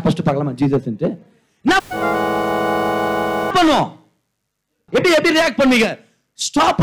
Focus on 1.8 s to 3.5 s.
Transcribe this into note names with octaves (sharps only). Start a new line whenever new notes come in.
A2 E3 G#3 F#5
F5
F#5